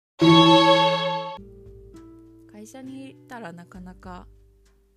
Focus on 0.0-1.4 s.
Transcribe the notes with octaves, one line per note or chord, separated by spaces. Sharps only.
E3 A4 C#5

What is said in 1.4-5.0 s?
会社にいたらなかなか